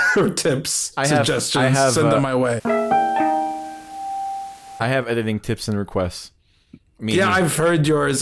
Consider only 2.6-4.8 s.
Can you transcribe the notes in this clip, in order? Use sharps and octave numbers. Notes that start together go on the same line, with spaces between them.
A#3 G#4 E5
G5
D#4 D#5 A5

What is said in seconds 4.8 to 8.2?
I have editing tips and requests. Me, yeah, me. I've heard yours.